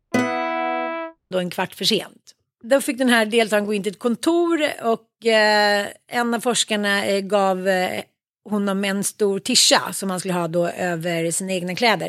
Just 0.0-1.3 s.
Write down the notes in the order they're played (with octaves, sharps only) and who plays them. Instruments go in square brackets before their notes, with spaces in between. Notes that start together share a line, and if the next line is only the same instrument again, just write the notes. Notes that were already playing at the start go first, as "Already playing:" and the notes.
[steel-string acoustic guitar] B3 F#5 [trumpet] E4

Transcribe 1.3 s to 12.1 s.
då en kvart för sent. Då fick den här deltagaren gå in till ett kontor och eh, en av forskarna eh, gav eh, honom en stor tischa som han skulle ha då över sina egna kläder.